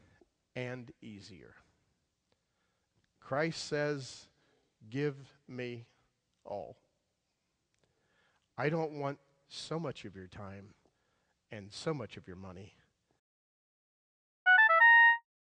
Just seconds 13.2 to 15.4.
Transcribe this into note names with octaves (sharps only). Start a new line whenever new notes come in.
F#5
A5
E5
A#5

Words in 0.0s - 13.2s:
and easier. Christ says, Give me all. I don't want so much of your time and so much of your money